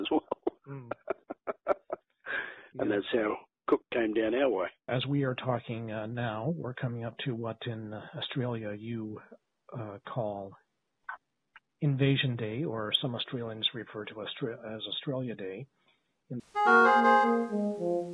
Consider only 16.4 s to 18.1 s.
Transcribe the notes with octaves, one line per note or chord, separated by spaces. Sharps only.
G#4
A#3 F#4 A#4
G#4 C5
A#3
G#4 C5
A#3
G#3
F3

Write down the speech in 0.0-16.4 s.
as well." Mm. and that's how Cook came down our way. As we are talking uh, now, we're coming up to what in Australia you uh, call Invasion Day, or some Australians refer to as Australia Day. In